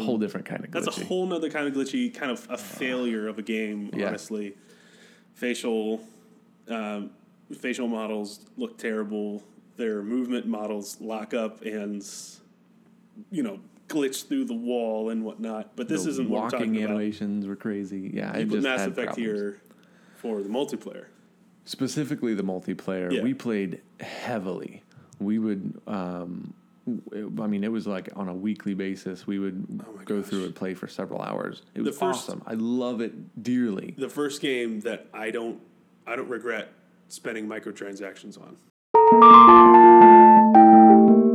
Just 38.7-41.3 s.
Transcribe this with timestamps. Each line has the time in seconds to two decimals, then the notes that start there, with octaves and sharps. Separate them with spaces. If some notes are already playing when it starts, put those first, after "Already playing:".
38.94 A4 A#5
39.07 A#5
39.12 A#3
39.22 D6
39.31 A#3 C6
39.47 F4 A5
39.66 A#3
39.74 A5
39.84 F4
40.01 A3 A5
40.19 A3
40.37 A3
40.55 E4 G5
40.73 A3
40.90 G4
41.08 A#3